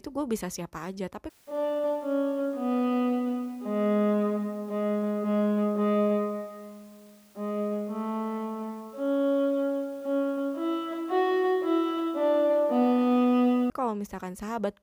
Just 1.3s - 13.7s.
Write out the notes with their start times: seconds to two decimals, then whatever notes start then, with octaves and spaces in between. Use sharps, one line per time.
1.50 D4
2.03 C#4
2.56 B3
3.63 G#3
4.70 G#3
5.23 G#3
5.76 G#3
7.36 G#3
7.90 A3
8.96 C#4
10.03 C#4
10.56 E4
11.10 F#4
11.63 E4
12.16 D4
12.70 B3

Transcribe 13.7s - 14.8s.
kalau misalkan sahabat